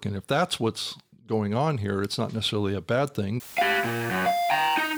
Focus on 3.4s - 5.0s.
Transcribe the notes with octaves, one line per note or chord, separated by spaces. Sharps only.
G4 F5
A#2
F#2
F5
G5 A#5
D#4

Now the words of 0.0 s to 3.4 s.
And if that's what's going on here, it's not necessarily a bad thing.